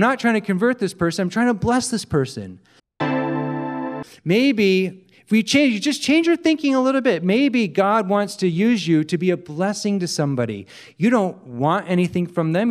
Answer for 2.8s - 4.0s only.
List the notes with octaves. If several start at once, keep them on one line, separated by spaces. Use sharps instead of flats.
D3 C4 E4 A5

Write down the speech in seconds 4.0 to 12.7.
maybe if we change, you just change your thinking a little bit. Maybe God wants to use you to be a blessing to somebody. You don't want anything from them.